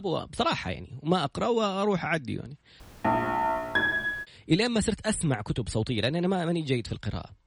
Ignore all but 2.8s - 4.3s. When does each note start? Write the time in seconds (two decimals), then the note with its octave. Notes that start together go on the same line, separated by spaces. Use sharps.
3.04 A#1
3.75 G#6